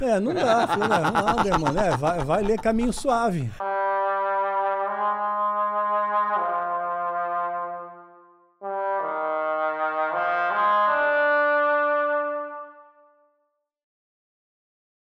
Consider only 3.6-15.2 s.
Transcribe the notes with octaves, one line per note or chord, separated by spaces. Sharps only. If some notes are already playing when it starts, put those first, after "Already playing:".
Already playing: G3
G#3
F3
G3
D#3
F3
G#3
D4